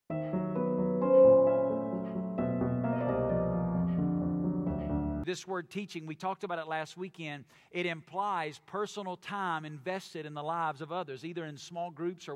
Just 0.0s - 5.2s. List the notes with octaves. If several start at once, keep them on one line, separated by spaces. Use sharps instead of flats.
D#3 E5
F#3
B3 B4
F#3
C#4 C5
A#2
C#4 E5
A3
F#3
F#3
B2 E5
B2
A#3 E5
D#5
D5
C2 D#5
F3 D5
F3
F2
D3
F2
F#3
D2 E5
D2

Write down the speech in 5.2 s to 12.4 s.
This word teaching, we talked about it last weekend. It implies personal time invested in the lives of others, either in small groups or